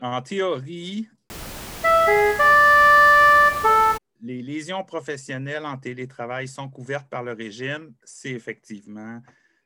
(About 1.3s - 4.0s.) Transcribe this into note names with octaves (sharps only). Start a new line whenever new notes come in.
E5
G#4
D5
A4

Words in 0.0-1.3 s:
En théorie,